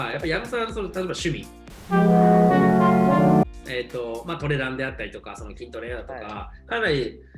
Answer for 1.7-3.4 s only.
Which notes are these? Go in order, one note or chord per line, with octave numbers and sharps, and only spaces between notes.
F3 G#3 B3 G4
F#4
C#3 F#3 A3 C#4 F#4
F4
D#3 F#3 A3 D4 F4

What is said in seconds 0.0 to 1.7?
はい、やっぱ矢野さんその例えば趣味、